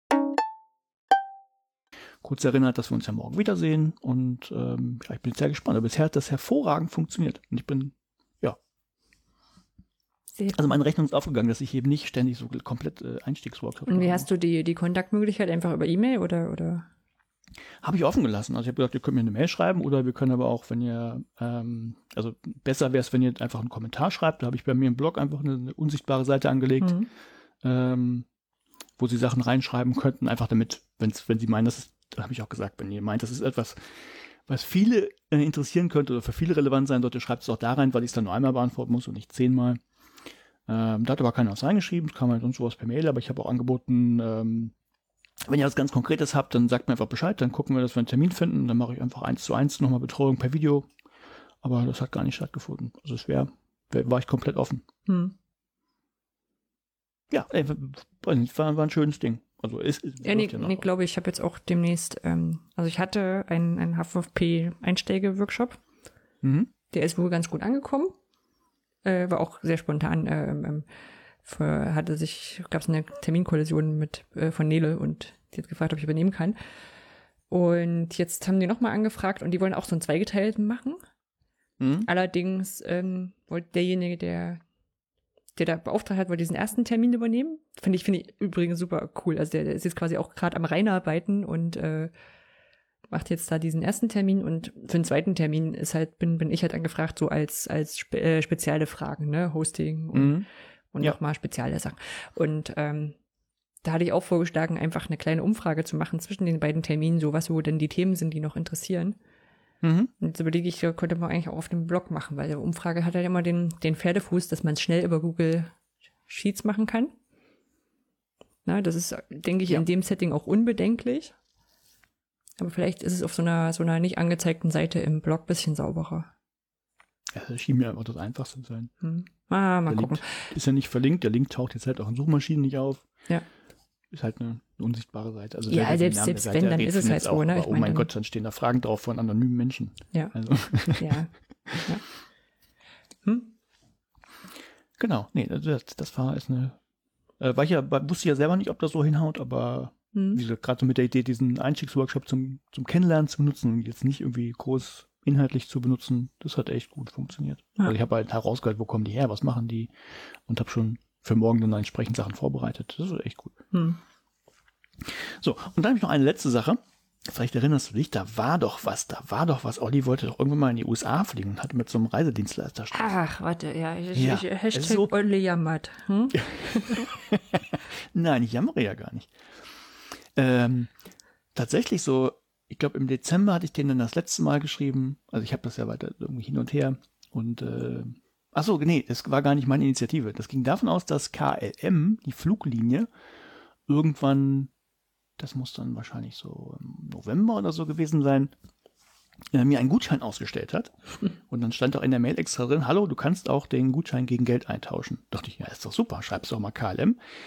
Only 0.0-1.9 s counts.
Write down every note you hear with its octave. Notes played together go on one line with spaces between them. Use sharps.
C#4 D#4
A5
G5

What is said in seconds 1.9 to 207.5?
kurz erinnert, dass wir uns ja morgen wiedersehen. Und ähm, ja, ich bin sehr gespannt. Aber bisher hat das hervorragend funktioniert. Und ich bin Sehr also meine Rechnung ist aufgegangen, dass ich eben nicht ständig so komplett äh, Einstiegsworkshop Und wie hast du die, die Kontaktmöglichkeit einfach über E-Mail oder, oder? Habe ich offen gelassen. Also ich habe gesagt, ihr könnt mir eine Mail schreiben oder wir können aber auch, wenn ihr, ähm, also besser wäre es, wenn ihr einfach einen Kommentar schreibt. Da habe ich bei mir im Blog einfach eine, eine unsichtbare Seite angelegt, Mhm. ähm, wo sie Sachen reinschreiben könnten, einfach damit, wenn's, wenn sie meinen, das ist, da habe ich auch gesagt, wenn ihr meint, das ist etwas, was viele äh, interessieren könnte oder für viele relevant sein sollte, schreibt es auch da rein, weil ich es dann nur einmal beantworten muss und nicht zehnmal. Ähm, da hat aber keiner was reingeschrieben, es kam halt sonst sowas per Mail, aber ich habe auch angeboten, ähm, wenn ihr was ganz Konkretes habt, dann sagt mir einfach Bescheid, dann gucken wir, dass wir einen Termin finden, dann mache ich einfach eins zu eins nochmal Betreuung per Video. Aber das hat gar nicht stattgefunden. Also es wäre, wär, war ich komplett offen. Hm. Ja, ey, weiß nicht, war, war ein schönes Ding. Also ist, ist Ja, nee, ja nee glaube ich, habe jetzt auch demnächst, ähm, also ich hatte einen, einen H5P-Einsteiger-Workshop. Mhm. Der ist wohl ganz gut angekommen. Äh, war auch sehr spontan. Ähm, ähm, für, hatte sich, gab es eine Terminkollision mit äh, von Nele und die hat gefragt, ob ich übernehmen kann. Und jetzt haben die nochmal angefragt und die wollen auch so einen zweigeteilten machen. Mhm. Allerdings ähm, wollte derjenige, der der da beauftragt hat, wollte diesen ersten Termin übernehmen. Finde ich, finde ich übrigens super cool. Also der, der ist jetzt quasi auch gerade am Reinarbeiten und äh, macht jetzt da diesen ersten Termin und für den zweiten Termin ist halt, bin, bin ich halt angefragt, so als, als spe äh, spezielle Fragen, ne, Hosting und, Mhm. Und Ja. nochmal spezielle Sachen. Und ähm, da hatte ich auch vorgeschlagen, einfach eine kleine Umfrage zu machen zwischen den beiden Terminen, so was so denn die Themen sind, die noch interessieren. Mhm. Und jetzt überlege ich, könnte man eigentlich auch auf dem Blog machen, weil die Umfrage hat halt immer den, den Pferdefuß, dass man es schnell über Google Sheets machen kann. Na, das ist, denke ich, Ja. in dem Setting auch unbedenklich. Aber vielleicht ist es auf so einer, so einer nicht angezeigten Seite im Blog bisschen sauberer. Das schien mir einfach das Einfachste zu sein. Hm. Ah, mal Der gucken. Link ist ja nicht verlinkt, der Link taucht jetzt halt auch in Suchmaschinen nicht auf. Ja. Ist halt eine, unsichtbare Seite. Also Ja, selbst- selbst Seite wenn, dann ist es halt so, auch, ne? Ich oh mein dann- Gott, dann stehen da Fragen drauf von anonymen Menschen. Ja, Also ja. Hm? genau, nee, das, das war ist eine. Äh, war ich ja, wusste ja selber nicht, ob das so hinhaut, aber Hm. gerade so mit der Idee, diesen Einstiegsworkshop zum, zum Kennenlernen zu nutzen und jetzt nicht irgendwie groß inhaltlich zu benutzen, das hat echt gut funktioniert. Ja. Also ich habe halt herausgehört, wo kommen die her, was machen die und habe schon für morgen dann entsprechend Sachen vorbereitet. Das ist echt gut. Hm. So, und dann habe ich noch eine letzte Sache. Vielleicht erinnerst du dich, da war doch was, da war doch was. Olli wollte doch irgendwann mal in die USA fliegen und hatte mit so einem Reisedienstleister Stress. Ach, warte, ja. Ich, Ja, ich, Hashtag ist so- Olli jammert. Hm? Nein, ich jammere ja gar nicht. Ähm, tatsächlich so, ich glaube im Dezember hatte ich den dann das letzte Mal geschrieben. Also ich habe das ja weiter irgendwie hin und her. Und äh, ach so, nee, das war gar nicht meine Initiative. Das ging davon aus, dass KLM, die Fluglinie, irgendwann, das muss dann wahrscheinlich so im November oder so gewesen sein, äh, mir einen Gutschein ausgestellt hat. Und dann stand auch in der Mail extra drin, hallo, du kannst auch den Gutschein gegen Geld eintauschen. Dachte ich, ja, ist doch super, schreib's doch mal KLM.